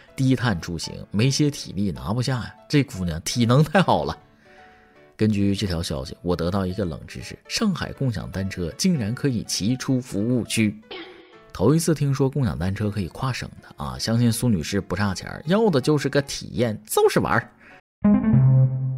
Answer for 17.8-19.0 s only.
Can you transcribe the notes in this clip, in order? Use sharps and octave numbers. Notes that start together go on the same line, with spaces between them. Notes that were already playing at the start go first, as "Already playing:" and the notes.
G#3
C4
A3
C3